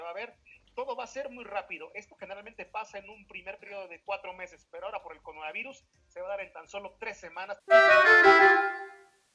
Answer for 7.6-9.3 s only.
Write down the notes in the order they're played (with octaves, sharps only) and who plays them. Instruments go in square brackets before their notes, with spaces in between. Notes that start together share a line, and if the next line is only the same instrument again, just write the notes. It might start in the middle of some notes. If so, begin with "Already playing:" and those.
[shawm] G4 [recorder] E5
[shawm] F#4 [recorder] D#5
[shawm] F4 [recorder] A4
[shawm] E4 [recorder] G4
[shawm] F4 [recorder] G4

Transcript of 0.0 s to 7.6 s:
va a haber. Todo va a ser muy rápido. Esto generalmente pasa en un primer periodo de cuatro meses, pero ahora por el coronavirus se va a dar en tan solo tres semanas.